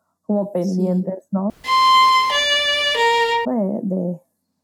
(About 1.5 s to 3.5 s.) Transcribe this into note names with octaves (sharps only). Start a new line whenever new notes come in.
C6
D5
A#4